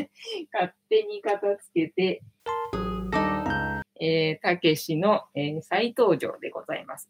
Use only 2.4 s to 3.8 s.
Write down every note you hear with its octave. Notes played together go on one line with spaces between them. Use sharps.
A#4 A5 C6
A1 F#3 G#4
D#1 G3 D4 D#4 A4 D6 A#6
C#2 A#5 G6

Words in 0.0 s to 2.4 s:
勝手に片付けて、